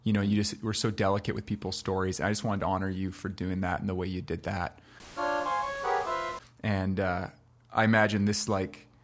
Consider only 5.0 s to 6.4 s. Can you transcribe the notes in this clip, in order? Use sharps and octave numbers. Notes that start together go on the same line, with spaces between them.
D4 F4 C#5 F6
C5 F5 G#5 C6 C#6
C#5 C#6
G4 G#4 A#4 B4 C#5 F#5
F4 B4 C5 E5 F5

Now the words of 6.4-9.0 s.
And uh, I imagine this like